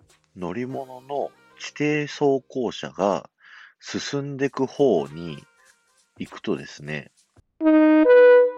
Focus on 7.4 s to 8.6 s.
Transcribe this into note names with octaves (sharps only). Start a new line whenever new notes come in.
D#4
B4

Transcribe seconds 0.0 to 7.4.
乗り物の指定走行車が進んでいく方に行くとですね、